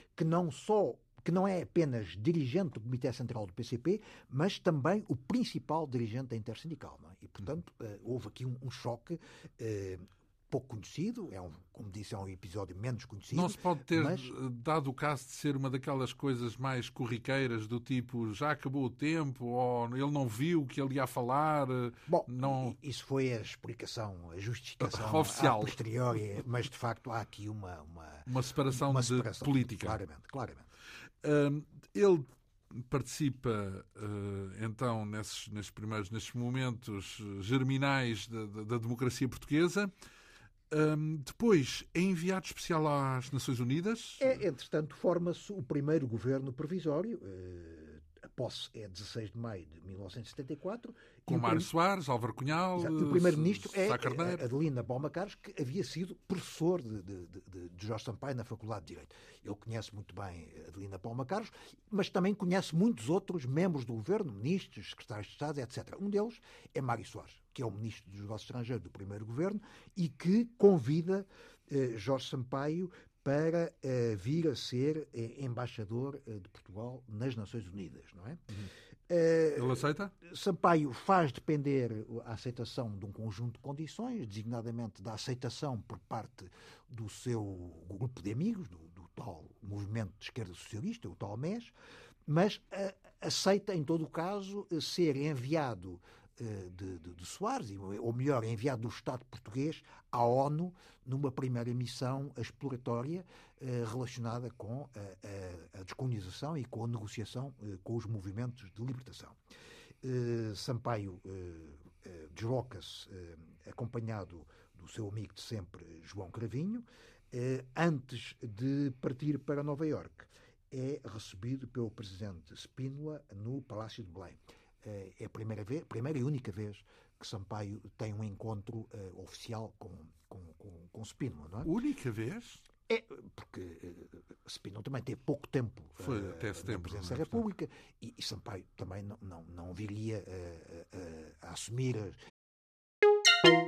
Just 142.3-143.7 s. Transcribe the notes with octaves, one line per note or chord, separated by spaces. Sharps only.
G#4
F5 F6 F#6 A#6 C7
E3 F4 A#5 C6